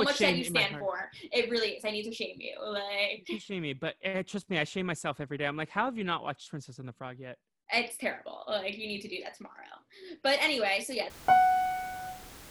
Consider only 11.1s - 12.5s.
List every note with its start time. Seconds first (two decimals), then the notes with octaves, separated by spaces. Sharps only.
11.28 F#5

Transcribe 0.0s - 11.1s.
much that you stand for. It really is. I need to shame you. Like You shame me, but uh, trust me, I shame myself every day. I'm like, how have you not watched Princess and the Frog yet? It's terrible. Like you need to do that tomorrow. But anyway, so yeah,